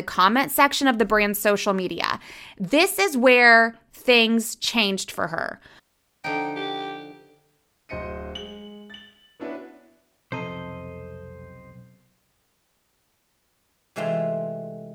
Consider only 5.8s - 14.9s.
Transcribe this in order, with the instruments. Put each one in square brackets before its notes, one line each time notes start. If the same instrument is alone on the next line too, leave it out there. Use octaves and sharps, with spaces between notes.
[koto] D3 F3 D#4 [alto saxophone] G5
[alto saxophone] G4
[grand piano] D1 C5 D#5 C#7 D#7
G#3 F#7
A6 F#7
B3 C#4 D4 E4 F#4 B4
[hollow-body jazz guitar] B1 C3 A#5 [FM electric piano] F2 A4 [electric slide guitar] C5 D#5
[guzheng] C3 E3 G#3 A3 C4 F4